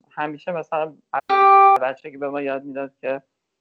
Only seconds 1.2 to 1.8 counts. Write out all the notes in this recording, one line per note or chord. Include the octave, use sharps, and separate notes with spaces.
G4